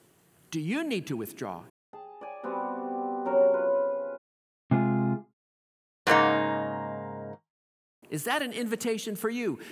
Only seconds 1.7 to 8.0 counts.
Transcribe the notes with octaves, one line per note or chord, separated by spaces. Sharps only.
G#4 A5
D5 G#5
G3 B3 C4 F#4
C#3 F#3 A#4 C#5
F4 B4
C3 G#3 F4 G#4
G#2 C#3 A#3 D#4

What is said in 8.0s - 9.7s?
Is that an invitation for you?